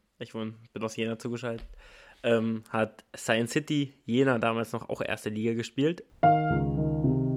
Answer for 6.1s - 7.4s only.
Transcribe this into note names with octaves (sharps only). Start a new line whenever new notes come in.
D#3 F5
C#2
D#3
C3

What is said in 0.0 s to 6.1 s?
ich bin aus Jena zugeschaltet, ähm, hat Science City Jena damals noch auch erste Liga gespielt.